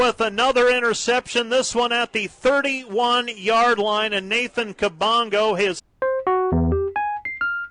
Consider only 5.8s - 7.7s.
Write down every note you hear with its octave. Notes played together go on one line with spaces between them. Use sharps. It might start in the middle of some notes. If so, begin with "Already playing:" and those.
C5
F#4
E2
G4
G#5
C7
F6